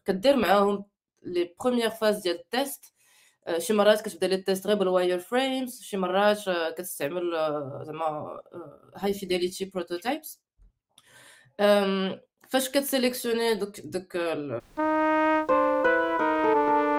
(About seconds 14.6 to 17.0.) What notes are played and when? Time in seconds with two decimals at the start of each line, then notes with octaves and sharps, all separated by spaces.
14.79 D#4
15.49 D4 C5
15.84 E4 B4
16.19 D#4 A#4
16.44 A4
16.55 D4
16.67 A#4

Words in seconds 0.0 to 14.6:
كدير معاهم les premières phases ديال ال test شي مرات كتبدا les tests غير بال wireframes شي مرات كتستعمل زعما high fidelity prototypes فاش كت sélectionner دوك دوك